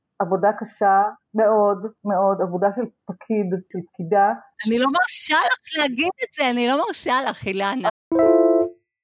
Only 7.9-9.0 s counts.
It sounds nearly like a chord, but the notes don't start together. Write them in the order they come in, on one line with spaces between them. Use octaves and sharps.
E4 C5 E5 A4 F4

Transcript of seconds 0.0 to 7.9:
עבודה קשה מאוד מאוד, עבודה של פקיד, של פקידה. אני לא מרשה לך להגיד את זה, אני לא מרשה לך, אילנה.